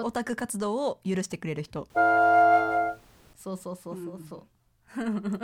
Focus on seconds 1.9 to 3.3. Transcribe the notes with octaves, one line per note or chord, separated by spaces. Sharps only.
A2 F5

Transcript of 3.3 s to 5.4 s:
そうそうそうそうそ